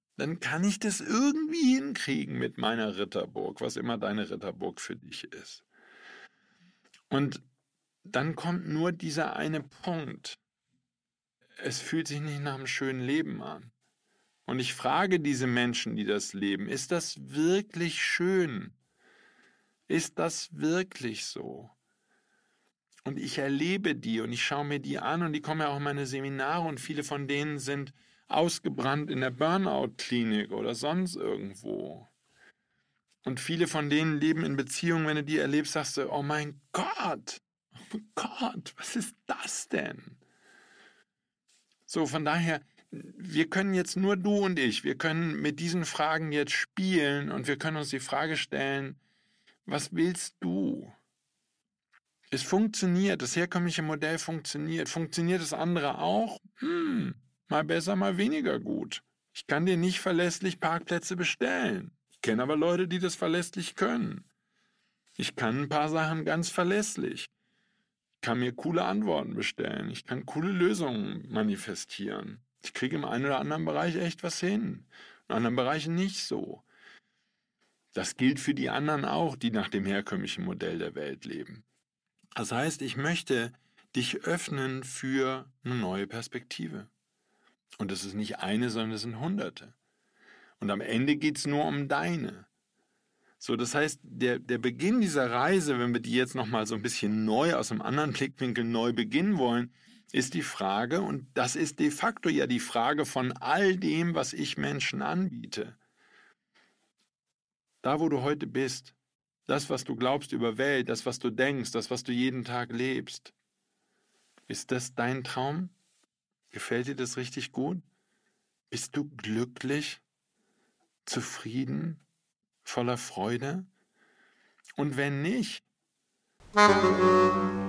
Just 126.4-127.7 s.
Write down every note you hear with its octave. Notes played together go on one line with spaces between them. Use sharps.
G#3
G2 G3
F#3
G2
F#3
G2
G2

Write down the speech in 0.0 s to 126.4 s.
Dann kann ich das irgendwie hinkriegen mit meiner Ritterburg, was immer deine Ritterburg für dich ist. Und dann kommt nur dieser eine Punkt. Es fühlt sich nicht nach einem schönen Leben an. Und ich frage diese Menschen, die das leben, ist das wirklich schön? Ist das wirklich so? Und ich erlebe die und ich schaue mir die an und die kommen ja auch in meine Seminare und viele von denen sind ausgebrannt in der Burnout-Klinik oder sonst irgendwo. Und viele von denen leben in Beziehungen, wenn du die erlebst, sagst du, oh mein Gott, oh Gott, was ist das denn? So, von daher, wir können jetzt nur du und ich, wir können mit diesen Fragen jetzt spielen und wir können uns die Frage stellen, was willst du? Es funktioniert, das herkömmliche Modell funktioniert. Funktioniert das andere auch? Hm, mal besser, mal weniger gut. Ich kann dir nicht verlässlich Parkplätze bestellen. Ich kenne aber Leute, die das verlässlich können. Ich kann ein paar Sachen ganz verlässlich. Ich kann mir coole Antworten bestellen. Ich kann coole Lösungen manifestieren. Ich kriege im einen oder anderen Bereich echt was hin. In anderen Bereichen nicht so. Das gilt für die anderen auch, die nach dem herkömmlichen Modell der Welt leben. Das heißt, ich möchte dich öffnen für eine neue Perspektive. Und das ist nicht eine, sondern es sind Hunderte. Und am Ende geht's nur um deine. So, das heißt, der, der Beginn dieser Reise, wenn wir die jetzt nochmal so ein bisschen neu aus einem anderen Blickwinkel neu beginnen wollen, ist die Frage, und das ist de facto ja die Frage von all dem, was ich Menschen anbiete. Da, wo du heute bist, das, was du glaubst über Welt, das, was du denkst, das, was du jeden Tag lebst, ist das dein Traum? Gefällt dir das richtig gut? Bist du glücklich? Zufrieden, voller Freude? Und wenn nicht,